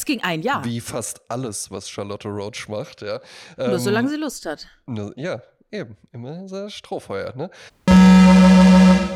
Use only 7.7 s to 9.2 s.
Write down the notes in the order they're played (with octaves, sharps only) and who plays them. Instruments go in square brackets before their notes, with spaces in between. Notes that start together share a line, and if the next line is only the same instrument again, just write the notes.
[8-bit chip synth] C#2 F#3